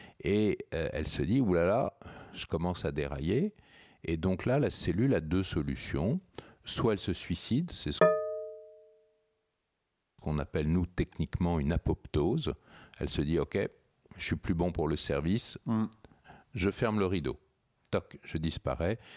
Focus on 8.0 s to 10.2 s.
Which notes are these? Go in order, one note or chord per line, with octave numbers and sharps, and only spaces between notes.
A4 D#5